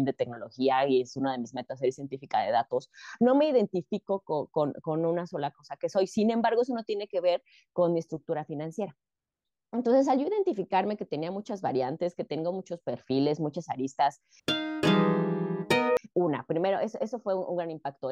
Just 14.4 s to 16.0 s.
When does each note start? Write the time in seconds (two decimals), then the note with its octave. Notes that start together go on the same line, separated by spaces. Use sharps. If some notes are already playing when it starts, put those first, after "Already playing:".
14.48 D#4 F5
14.83 E3 F3 G3 G#3 D#4 F5
15.70 B3 A#4 D#5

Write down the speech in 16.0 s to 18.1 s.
una, primero, eso, eso fue un, un, gran impacto.